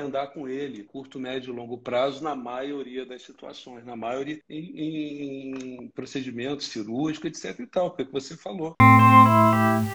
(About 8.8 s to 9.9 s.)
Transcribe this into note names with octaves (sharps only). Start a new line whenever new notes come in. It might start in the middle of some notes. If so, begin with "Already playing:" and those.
Already playing: A2 C4
C5
E4
G4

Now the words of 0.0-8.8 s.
andar com ele, curto, médio e longo prazo, na maioria das situações, na maioria em, em procedimentos cirúrgicos, etc e tal, porque você falou.